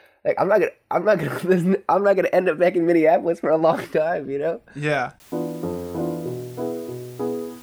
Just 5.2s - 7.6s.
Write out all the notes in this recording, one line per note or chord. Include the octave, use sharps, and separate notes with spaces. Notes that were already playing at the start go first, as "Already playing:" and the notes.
E3 B3 D4 F4
F2
E3 B3 D4 F4
B2
B3 E4 G#4
B2
B3 E4 G#4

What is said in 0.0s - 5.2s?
like I'm not gonna, I'm not gonna, I'm not gonna end up back in Minneapolis for a long time, you know? Yeah.